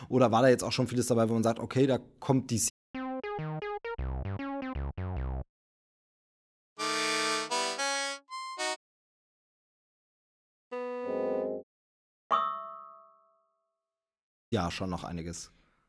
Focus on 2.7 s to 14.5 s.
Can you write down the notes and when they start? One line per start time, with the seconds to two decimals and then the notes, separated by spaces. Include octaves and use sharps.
2.95 C4
3.24 G#4
3.39 D#3
3.62 G#4
3.85 A#4
3.98 C2
4.25 G2
4.39 C#4
4.62 C4
4.75 C#2
4.98 F#2
5.16 C2
6.79 D#3 A3 D6
7.51 G3 B3 E4
7.78 C#4 G#5
8.31 C6
8.59 D#4 F#4
10.72 B3
11.05 F#2 G#3 C4
12.31 E5 C#6 D#6 E6